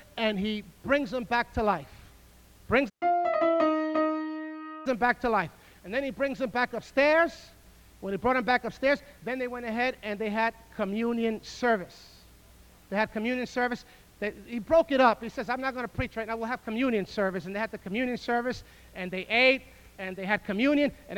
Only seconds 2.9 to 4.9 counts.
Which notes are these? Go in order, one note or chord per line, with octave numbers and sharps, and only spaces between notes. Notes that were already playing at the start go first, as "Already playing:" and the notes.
F4 F5
E5
D#5
E4 E5
D#4 D#5
D#4 D#5